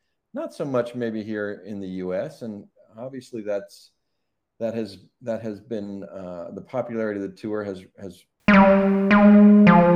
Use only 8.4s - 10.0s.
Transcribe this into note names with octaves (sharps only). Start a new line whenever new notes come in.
G#3
G3
G#3
F3